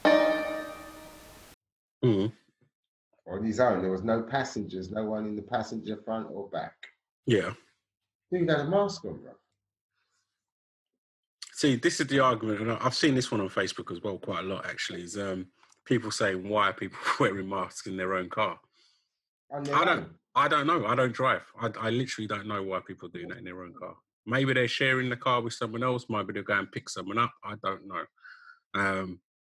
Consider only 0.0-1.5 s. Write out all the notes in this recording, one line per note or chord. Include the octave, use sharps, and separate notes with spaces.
D#4 D5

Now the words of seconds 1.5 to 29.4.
mm, on his own. There was no passengers, no one in the passenger front or back. yeah. Dude had a mask on, bro. See, this is the argument, and I've seen this one on Facebook as well quite a lot. Actually, is um, people saying why are people wearing masks in their own car? I don't-. I don't know. I don't drive. I, I literally don't know why people are doing that in their own car. Maybe they're sharing the car with someone else. Maybe they're going to pick someone up. I don't know. Um,